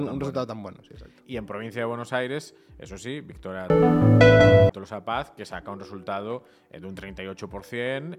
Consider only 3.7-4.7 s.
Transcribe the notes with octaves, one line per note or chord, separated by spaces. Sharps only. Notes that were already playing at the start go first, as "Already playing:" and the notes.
Already playing: B1 E3 D4 A4 D5
B3
A2
A1 B4 E5
G2 B4 E5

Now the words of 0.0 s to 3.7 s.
tan un resultado tan bueno. sí. Y en provincia de Buenos Aires, eso sí, Victoria